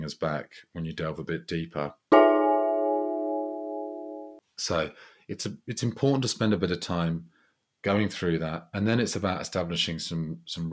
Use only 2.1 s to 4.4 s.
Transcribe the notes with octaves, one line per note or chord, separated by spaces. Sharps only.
D#4 F4 G#4 C#5 E5 G#5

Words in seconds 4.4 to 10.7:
So it's a, it's important to spend a bit of time going through that, and then it's about establishing some some